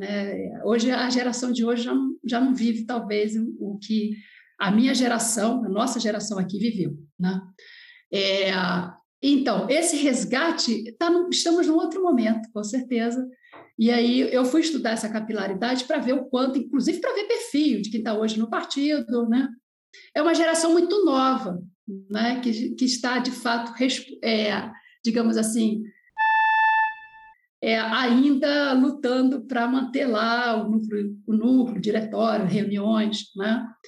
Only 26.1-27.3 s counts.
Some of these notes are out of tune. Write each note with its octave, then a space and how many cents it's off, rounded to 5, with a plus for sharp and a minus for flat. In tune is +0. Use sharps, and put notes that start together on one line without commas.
A5 +0